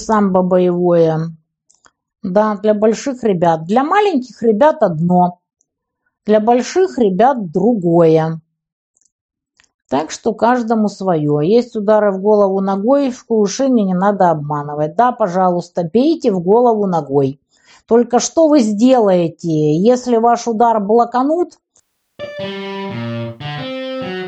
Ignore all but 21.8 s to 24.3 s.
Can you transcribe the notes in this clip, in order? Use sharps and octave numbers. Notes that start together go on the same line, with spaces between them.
D5
G3
A#2
D3
C4
F#3